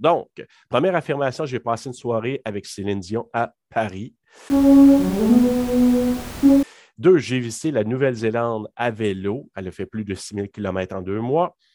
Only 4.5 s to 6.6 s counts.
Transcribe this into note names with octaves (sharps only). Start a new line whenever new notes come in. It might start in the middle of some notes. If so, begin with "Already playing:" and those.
Already playing: C#4
F#3
G3
A3
B3
C#4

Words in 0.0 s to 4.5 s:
Donc, première affirmation, j'ai passé une soirée avec Céline Dion à Paris.